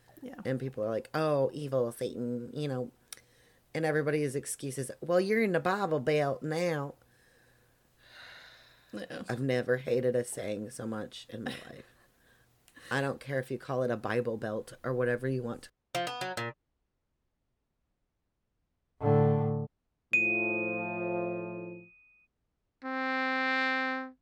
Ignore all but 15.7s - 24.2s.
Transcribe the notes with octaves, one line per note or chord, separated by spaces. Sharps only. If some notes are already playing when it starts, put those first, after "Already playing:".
F3
B3
F#3
A#2
A2 D3
A2 F3 D#7
C4